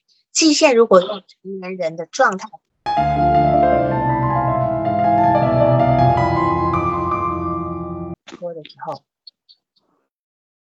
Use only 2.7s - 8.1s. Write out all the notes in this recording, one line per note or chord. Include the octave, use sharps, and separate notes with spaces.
G#5
D2 F5
D3 F3 F5
D2 F5
E5
D3 F3 D5
C5
C2 D5
B2 A5
C2 B5
C6
B2 G#5
F5
G#2 E5
E3
G#2 F5
F5
E3 G#5
A5
C2 G#5
D5
B2 E5
C2 D5
B2 F5
F2 G#5
E3 B5
F2 C6
E3
F2 D6
E3 C6
F2 D6
E3